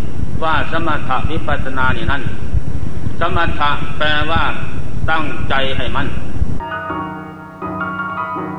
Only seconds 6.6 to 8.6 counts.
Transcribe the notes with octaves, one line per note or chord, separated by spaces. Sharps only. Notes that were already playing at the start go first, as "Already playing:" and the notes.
Already playing: F#2 D#3 F#3 A#5
D#6 F#6
F#2 D#3 F#3 C#6 F6
F#2 D#3 F#3 B5 D#6
C#6 F6
C#6 F6
C#6
B5 D#6
D#3 F#3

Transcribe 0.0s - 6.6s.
ว่าสมถะวิปัสนานี่นั้นสมถะแปลว่าตั้งใจให้มั่น